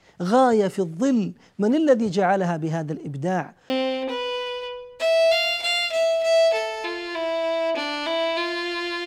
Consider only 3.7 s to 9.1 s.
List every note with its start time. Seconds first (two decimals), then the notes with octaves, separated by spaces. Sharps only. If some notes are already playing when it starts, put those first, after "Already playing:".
Already playing: C4
4.09 B4
5.00 E5
5.31 F5
5.62 F5
5.92 E5
6.22 E5
6.54 A4
6.84 F4
7.14 E4
7.76 D4
8.06 E4
8.37 F4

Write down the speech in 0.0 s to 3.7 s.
غاية في الظل. من الذي جعلها بهذا الإبداع؟